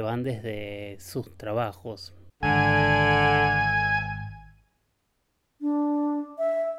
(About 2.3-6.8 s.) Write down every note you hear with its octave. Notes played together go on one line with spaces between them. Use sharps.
G#1 D3 G#5
D4
E5